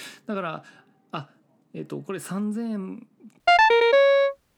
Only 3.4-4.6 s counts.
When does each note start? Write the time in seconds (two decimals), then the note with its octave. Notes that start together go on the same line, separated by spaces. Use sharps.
3.47 F5
3.59 A5
3.70 A#4
3.81 A#4
3.92 C#5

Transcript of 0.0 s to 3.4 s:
だからあ えっ、とこれ3,000円